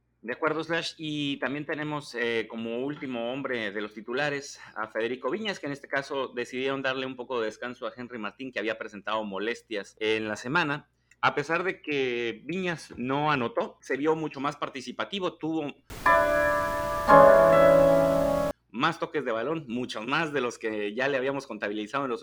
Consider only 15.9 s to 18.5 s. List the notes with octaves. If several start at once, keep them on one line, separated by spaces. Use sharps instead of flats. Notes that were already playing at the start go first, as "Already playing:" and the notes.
D4 E4 D5
E3 G#3 C#4 D4
E5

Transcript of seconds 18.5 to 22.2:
más toques de balón, muchos más de los que ya le habíamos contabilizado en los